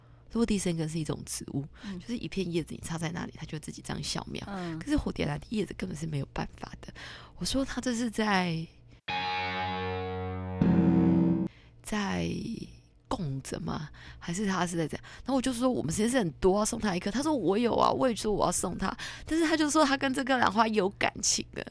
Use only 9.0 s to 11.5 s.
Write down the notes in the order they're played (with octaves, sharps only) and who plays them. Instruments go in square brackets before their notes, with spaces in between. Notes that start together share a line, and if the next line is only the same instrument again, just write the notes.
[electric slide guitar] F#2 G#5
[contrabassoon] C2 [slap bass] F3 F#3 G#3